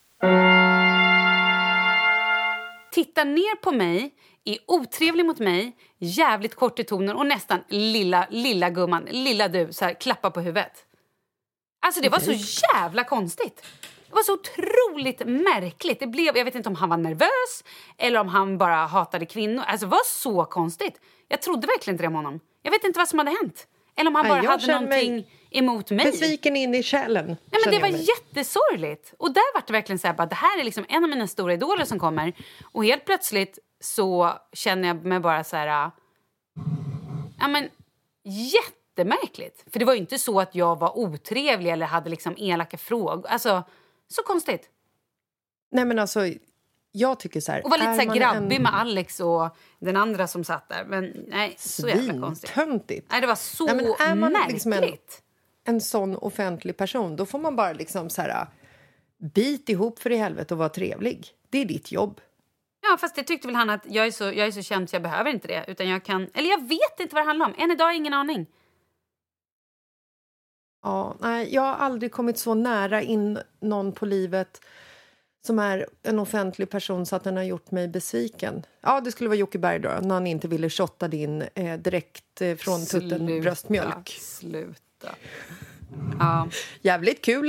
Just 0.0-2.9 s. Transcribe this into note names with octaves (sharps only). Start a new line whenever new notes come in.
F#3 A3 F5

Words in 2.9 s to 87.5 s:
tittar ner på mig, är otrevlig mot mig, jävligt kort i tonen och nästan lilla, lilla gumman, lilla du, så här, klappar på huvudet. Alltså det var så jävla konstigt. Det var så otroligt märkligt. Det blev, jag vet inte om han var nervös eller om han bara hatade kvinnor. Alltså det var så konstigt. Jag trodde verkligen inte det om honom. Jag vet inte vad som hade hänt. Eller om han bara jag hade någonting emot mig. Besviken in i själen. Nej, men det var mig. jättesorgligt. Och där var det verkligen så här, bara, det här är liksom en av mina stora idoler som kommer. Och helt plötsligt så känner jag mig bara så här... äh, Ja, men jättemärkligt. För det var ju inte så att jag var otrevlig eller hade liksom elaka frågor. Alltså, så konstigt. Nej, men alltså, jag tycker så här... Och var lite så grabbig en med Alex och den andra som satt där. Men nej, så jävla konstigt. Nej, det var så Nej, men är man märkligt. liksom en- en sån offentlig person, då får man bara liksom så här... Bit ihop för i helvete och vara trevlig. Det är ditt jobb. Ja, fast det tyckte väl han att jag är, så, jag är så känd så jag behöver inte det. Utan jag kan... Eller jag vet inte vad det handlar om. Än idag har jag ingen aning. Ja, nej, jag har aldrig kommit så nära in någon på livet som är en offentlig person så att den har gjort mig besviken. Ja, det skulle vara Jocke Berg då, när han inte ville shotta din eh, direkt eh, från tutten Sluta, bröstmjölk. Sluta. Ja. Jävligt kul